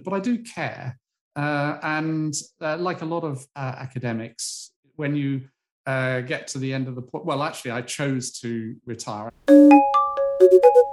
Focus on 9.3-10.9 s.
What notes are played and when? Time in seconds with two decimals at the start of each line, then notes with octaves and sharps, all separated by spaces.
9.48 D4 C#5
9.71 G#5
9.94 D6
10.17 C#5
10.40 F#4 C#5
10.51 F#4
10.63 B4 G#5
10.75 B4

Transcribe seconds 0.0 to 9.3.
But I do care, uh, and uh, like a lot of uh, academics, when you uh, get to the end of the point, well, actually, I chose to retire.